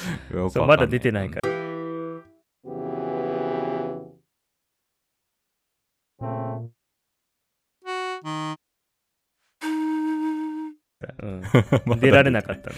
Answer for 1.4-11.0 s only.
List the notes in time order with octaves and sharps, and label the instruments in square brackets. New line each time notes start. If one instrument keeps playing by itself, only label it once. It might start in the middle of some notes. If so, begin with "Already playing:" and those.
[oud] E3 [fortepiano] G4
[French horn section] F2 C#3 E3 B3 F#4 G4
[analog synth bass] A#2 [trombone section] C#3 A3 C4
[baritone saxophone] F#4
D#3
[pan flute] D#4